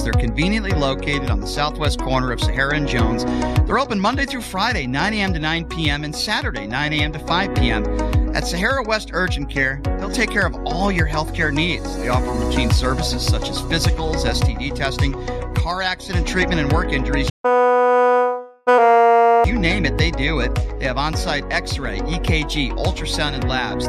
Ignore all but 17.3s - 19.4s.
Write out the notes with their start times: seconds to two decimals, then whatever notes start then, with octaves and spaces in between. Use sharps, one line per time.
17.45 B3
18.67 B3
18.79 A#3